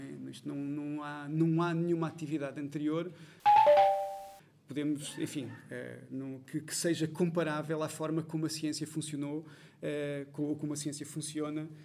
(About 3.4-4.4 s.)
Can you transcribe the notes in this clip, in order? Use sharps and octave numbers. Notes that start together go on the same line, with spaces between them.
G#5
A5
D5
G5